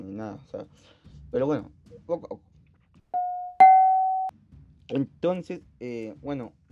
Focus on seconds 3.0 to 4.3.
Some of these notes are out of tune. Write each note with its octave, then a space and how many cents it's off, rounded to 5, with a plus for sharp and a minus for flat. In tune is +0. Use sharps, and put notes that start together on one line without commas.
F#5 -45
F#5 +40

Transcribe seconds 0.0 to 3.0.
ni nada o sea pero bueno poco